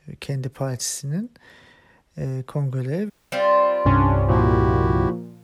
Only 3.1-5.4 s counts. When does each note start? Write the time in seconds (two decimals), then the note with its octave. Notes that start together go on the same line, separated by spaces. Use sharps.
3.32 G3 C4 F4
3.85 G1 C2 G2 C3 C#4 D4
4.28 A#2 F3 E4 F#4 G4